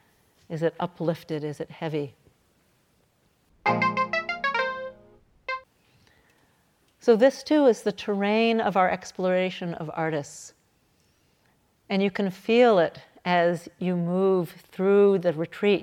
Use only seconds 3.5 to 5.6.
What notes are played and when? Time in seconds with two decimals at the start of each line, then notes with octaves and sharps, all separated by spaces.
3.66 A#2 F3 G#3 C5
3.82 C5
3.97 C5
4.13 E5
4.29 F5
4.44 C#5
4.54 A#4
4.59 C5
5.49 C5